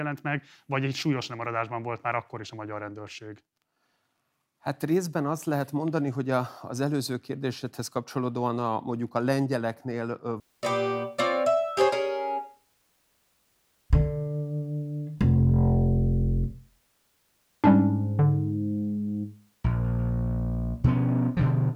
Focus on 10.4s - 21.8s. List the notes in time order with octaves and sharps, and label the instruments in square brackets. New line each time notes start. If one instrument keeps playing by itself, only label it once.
[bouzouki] A#2 B3 G4
C4 F4 C#5 D5
E5
G4 G#4 C5 C#5
C#4 G#4 A#4
[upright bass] D3
F1
[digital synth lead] G#2 [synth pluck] G3 C#4 D4
[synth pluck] D3
[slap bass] A#1
B2 F3 B3 C#4
B2 D3 F3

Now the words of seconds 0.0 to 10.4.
jelent meg, vagy egy súlyos lemaradásban volt már akkor is a magyar rendőrség? Hát részben azt lehet mondani, hogy a, az előző kérdésedhez kapcsolódóan a, mondjuk a lengyeleknél